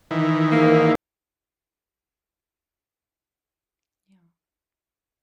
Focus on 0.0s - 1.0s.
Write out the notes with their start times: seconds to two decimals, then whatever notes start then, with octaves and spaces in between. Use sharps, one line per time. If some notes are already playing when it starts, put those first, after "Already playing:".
0.11 D#3 E3
0.52 G#2 A#3